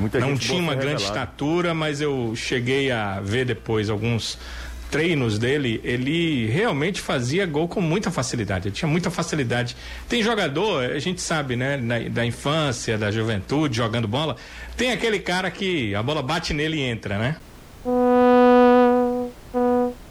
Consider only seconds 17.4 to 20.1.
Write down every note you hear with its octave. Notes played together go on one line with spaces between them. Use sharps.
B3
B3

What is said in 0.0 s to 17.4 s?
Muita Não tinha uma grande revelada. estatura, mas eu cheguei a ver depois alguns treinos dele, ele realmente fazia gol com muita facilidade. Ele tinha muita facilidade. Tem jogador, a gente sabe, né, na- da infância, da juventude, jogando bola, tem aquele cara que a bola bate nele e entra, né?